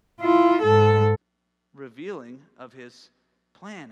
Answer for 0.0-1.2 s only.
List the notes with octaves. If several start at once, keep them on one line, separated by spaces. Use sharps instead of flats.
E4 F4
G#2 A4